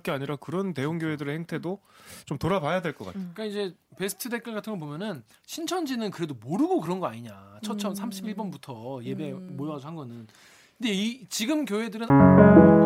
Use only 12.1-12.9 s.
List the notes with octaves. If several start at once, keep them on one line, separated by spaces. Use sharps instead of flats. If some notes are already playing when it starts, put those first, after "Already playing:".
Already playing: C#3
F#2
G#3
E3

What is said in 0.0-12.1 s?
게 아니라 그런 대형 교회들의 행태도 좀 돌아봐야 될것 같아요. 그러니까 이제 베스트 댓글 같은 거 보면은 신천지는 그래도 모르고 그런 거 아니냐. 처처음 31번부터 예배 모여가지고 한 거는. 근데 이 지금 교회들은